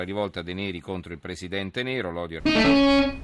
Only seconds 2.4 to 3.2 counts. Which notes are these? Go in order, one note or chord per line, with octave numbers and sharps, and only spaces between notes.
D#4
A3
C#4